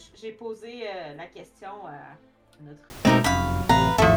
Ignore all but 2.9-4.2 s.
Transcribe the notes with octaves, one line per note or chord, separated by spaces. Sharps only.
B2 G#3 A3 C4 D#4 A#4
F1 F#2 F5 B5
A1 A2 C3 B4 F5 A#5
G#1 E2 A2 F3 A4 E5 C#6